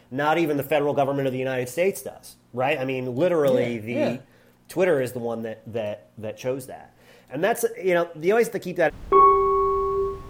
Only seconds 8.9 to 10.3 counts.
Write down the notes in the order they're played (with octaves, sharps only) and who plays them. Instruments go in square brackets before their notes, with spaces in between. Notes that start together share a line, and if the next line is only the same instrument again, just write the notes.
[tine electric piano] G4 C#6